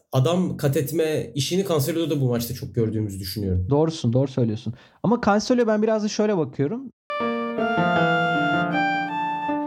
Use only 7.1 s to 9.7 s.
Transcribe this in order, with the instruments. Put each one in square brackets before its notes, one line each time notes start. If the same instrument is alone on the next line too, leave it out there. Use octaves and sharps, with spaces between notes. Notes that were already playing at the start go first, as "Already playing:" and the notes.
Already playing: [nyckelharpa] D5
[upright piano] A#3
[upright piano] A3 [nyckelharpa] F5
[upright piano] F3
E3
D3
F3
[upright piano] D4 [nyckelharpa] G5
[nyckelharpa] A5
[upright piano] D4